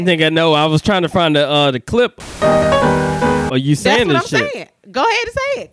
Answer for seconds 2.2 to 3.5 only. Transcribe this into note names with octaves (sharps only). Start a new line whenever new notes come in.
E2 D#3 G3 D#5
D#5
D#5
C#5
E2 D#3 G3 B4
E2 D#3 G#3 B4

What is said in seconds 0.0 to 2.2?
Nigga, no, I was trying to find the uh the clip.